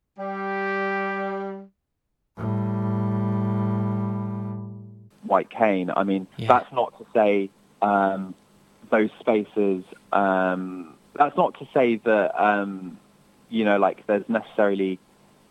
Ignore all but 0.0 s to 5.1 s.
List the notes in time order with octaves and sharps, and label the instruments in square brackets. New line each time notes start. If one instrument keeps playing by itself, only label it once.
[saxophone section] G3 [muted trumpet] G4
[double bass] A2 G3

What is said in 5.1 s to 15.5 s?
white cane? I mean, Yeah. that's not to say um, those spaces. Um, that's not to say that, um, you know, like there's necessarily